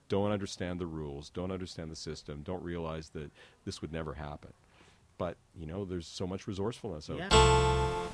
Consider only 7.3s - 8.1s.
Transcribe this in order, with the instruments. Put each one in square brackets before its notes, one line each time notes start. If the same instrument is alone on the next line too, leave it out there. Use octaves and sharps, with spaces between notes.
[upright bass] C2 [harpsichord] F3 A3